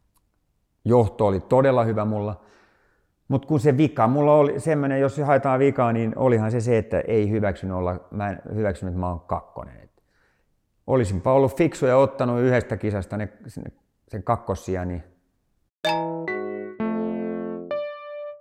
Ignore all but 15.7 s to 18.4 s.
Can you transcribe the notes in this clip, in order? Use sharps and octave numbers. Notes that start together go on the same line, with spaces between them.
E3 D#5 G#5 A#5
G#2 F#4 B6
F2 A3
D5